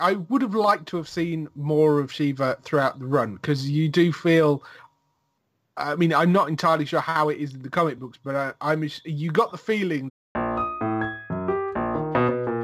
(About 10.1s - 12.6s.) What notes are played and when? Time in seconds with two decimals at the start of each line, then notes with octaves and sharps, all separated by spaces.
10.35 A#1
10.57 D#6
10.81 A2
11.01 G#6
11.30 F#2
11.48 G4
11.75 A#1
11.95 D#3
12.15 B2
12.28 B2
12.47 A#2